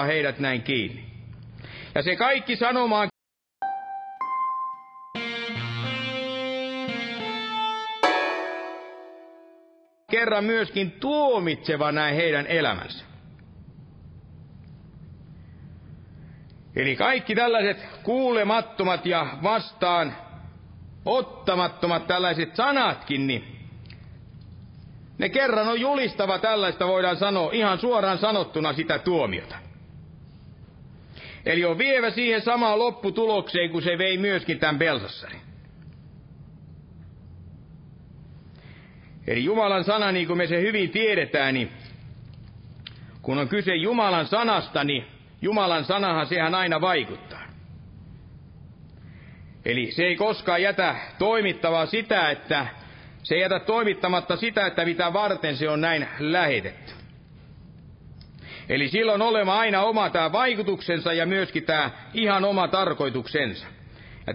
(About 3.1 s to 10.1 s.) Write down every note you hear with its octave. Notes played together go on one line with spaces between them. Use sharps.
G5
C6
A#3
A#2
C4
A#3
A4
E4 F#4 B4 C#5 D5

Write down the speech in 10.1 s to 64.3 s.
kerran myöskin tuomitseva näin heidän elämänsä. Eli kaikki tällaiset kuulemattomat ja vastaan ottamattomat tällaiset sanatkin, niin ne kerran on julistava tällaista, voidaan sanoa, ihan suoraan sanottuna sitä tuomiota. Eli on vievä siihen samaan lopputulokseen, kuin se vei myöskin tämän Belsassarin. Eli Jumalan sana, niin kuin me se hyvin tiedetään, niin kun on kyse Jumalan sanasta, niin Jumalan sanahan sehän aina vaikuttaa. Eli se ei koskaan jätä toimittavaa sitä, että se ei jätä toimittamatta sitä, että mitä varten se on näin lähetetty. Eli silloin olema aina oma tämä vaikutuksensa ja myöskin tämä ihan oma tarkoituksensa. Ja